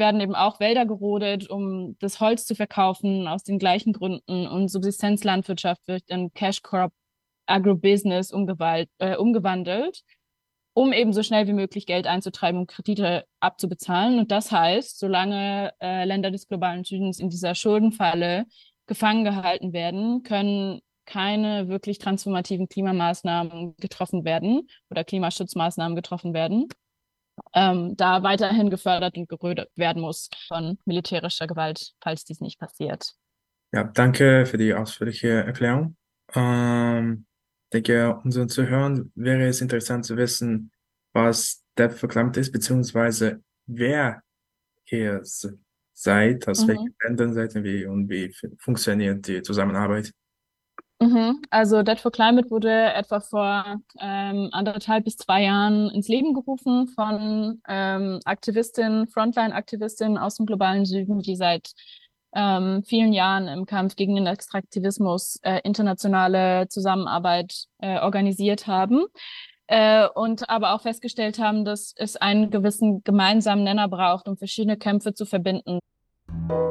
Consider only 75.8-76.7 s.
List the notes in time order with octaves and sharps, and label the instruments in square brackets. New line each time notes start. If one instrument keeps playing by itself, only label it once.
[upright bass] E2 C#4
[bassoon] D#3 [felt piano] B4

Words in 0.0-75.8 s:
werden eben auch Wälder gerodet, um das Holz zu verkaufen, aus den gleichen Gründen. Und Subsistenzlandwirtschaft wird in Cash Crop Agrobusiness äh, umgewandelt, um eben so schnell wie möglich Geld einzutreiben und Kredite abzubezahlen. Und das heißt, solange äh, Länder des globalen Südens in dieser Schuldenfalle gefangen gehalten werden, können keine wirklich transformativen Klimamaßnahmen getroffen werden oder Klimaschutzmaßnahmen getroffen werden ähm, da weiterhin gefördert und gerödet werden muss von militärischer Gewalt, falls dies nicht passiert. Ja, danke für die ausführliche Erklärung. Ähm, ich denke, unseren Zuhörern wäre es interessant zu wissen, was for Climate ist, beziehungsweise wer ihr seid, aus mhm. welchen Ländern seid ihr und wie funktioniert die Zusammenarbeit. Mhm. Also Dead for Climate wurde etwa vor ähm, anderthalb bis zwei Jahren ins Leben gerufen von ähm, Aktivistinnen, Frontline-Aktivistinnen aus dem globalen Süden, die seit ähm, vielen Jahren im Kampf gegen den Extraktivismus äh, internationale Zusammenarbeit äh, organisiert haben äh, und aber auch festgestellt haben, dass es einen gewissen gemeinsamen Nenner braucht, um verschiedene Kämpfe zu verbinden,